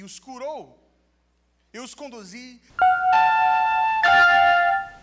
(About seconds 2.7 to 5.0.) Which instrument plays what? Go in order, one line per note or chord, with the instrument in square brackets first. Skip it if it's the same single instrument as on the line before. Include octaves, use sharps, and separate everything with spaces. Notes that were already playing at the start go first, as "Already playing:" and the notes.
[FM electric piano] F#5 F6
[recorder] A5
[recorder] F5 [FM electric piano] G5 F6 A6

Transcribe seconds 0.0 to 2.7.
os curou. Eu os conduzi